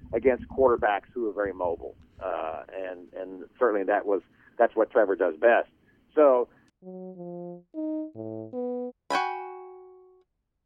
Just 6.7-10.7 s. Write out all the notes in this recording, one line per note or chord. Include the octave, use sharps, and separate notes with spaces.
F#3
F3
D#4
A2
B3
F#4 G5 G#5 B5